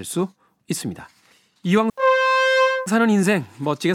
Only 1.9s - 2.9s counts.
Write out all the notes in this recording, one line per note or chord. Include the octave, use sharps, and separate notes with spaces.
C5